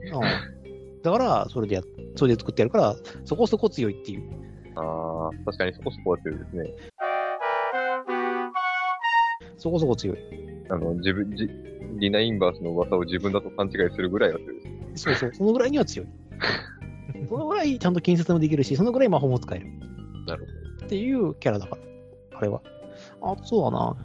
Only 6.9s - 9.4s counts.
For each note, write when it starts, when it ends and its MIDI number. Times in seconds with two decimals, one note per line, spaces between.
7.00 7.34 66
7.00 7.34 74
7.00 7.34 75
7.00 7.34 77
7.00 7.34 79
7.40 7.70 70
7.40 7.70 71
7.40 7.70 74
7.40 7.70 76
7.40 7.70 79
7.40 7.70 80
7.71 7.96 60
7.71 7.96 72
7.71 7.96 78
8.07 8.46 59
8.07 8.46 66
8.07 8.46 67
8.54 8.93 78
8.54 8.93 85
9.02 9.30 82